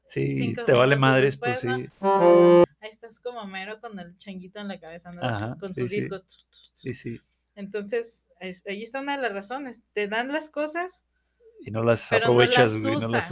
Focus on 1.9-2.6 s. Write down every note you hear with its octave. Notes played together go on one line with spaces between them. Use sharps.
G3
F3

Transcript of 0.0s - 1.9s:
Sí, Cinco te vale madres, pues después, sí. ¿no?